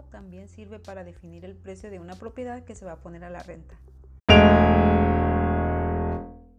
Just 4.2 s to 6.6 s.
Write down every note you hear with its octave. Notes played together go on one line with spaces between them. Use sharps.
E1 G#3 A3 D7 F7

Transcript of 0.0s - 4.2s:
también sirve para definir el precio de una propiedad que se va a poner a la renta.